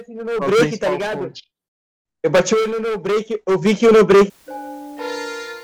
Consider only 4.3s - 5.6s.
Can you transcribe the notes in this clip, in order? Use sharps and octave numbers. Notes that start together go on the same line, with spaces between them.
D4 C5 G#5
F4 A#4 B4 A5 B5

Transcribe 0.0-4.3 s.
assim no no break, tá ligado? Eu bati o olho no break, eu vi que o no break